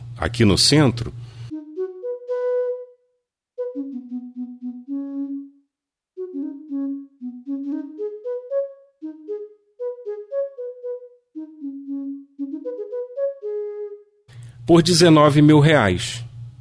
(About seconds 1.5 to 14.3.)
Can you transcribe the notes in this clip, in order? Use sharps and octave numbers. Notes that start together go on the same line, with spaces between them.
D#4
F#4
B4
B4
B4
C#4
B3
B3
B3
B3
C#4
F#4
C#4
D#4
C#4
B3
C#4
C#4
D#4
G#4
B4
C#5
D#4
G#4
B4
G#4
C#5
B4
B4
D#4
C#4
C#4
C#4
D#4
B4
G#4
B4
C#5
G#4